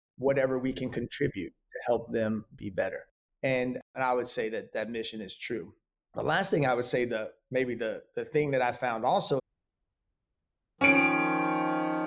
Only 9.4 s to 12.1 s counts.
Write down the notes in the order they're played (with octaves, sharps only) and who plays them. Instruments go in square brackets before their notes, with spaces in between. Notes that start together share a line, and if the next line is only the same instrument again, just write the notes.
[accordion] D#3 F3 [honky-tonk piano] C#4 D7